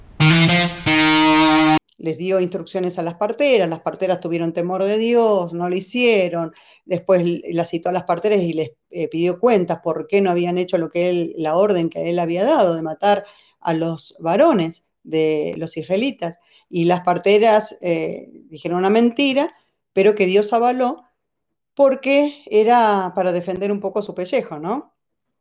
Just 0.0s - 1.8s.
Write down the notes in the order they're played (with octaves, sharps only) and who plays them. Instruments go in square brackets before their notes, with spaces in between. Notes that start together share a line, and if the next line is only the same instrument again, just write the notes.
[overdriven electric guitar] D#3
E3
F3
D#3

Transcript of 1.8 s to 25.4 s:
Les dio instrucciones a las parteras, las parteras tuvieron temor de Dios, no lo hicieron. Después las citó a las parteras y les eh, pidió cuentas por qué no habían hecho lo que él, la orden que él había dado de matar a los varones de los israelitas. Y las parteras eh, dijeron una mentira, pero que Dios avaló porque era para defender un poco su pellejo, ¿no?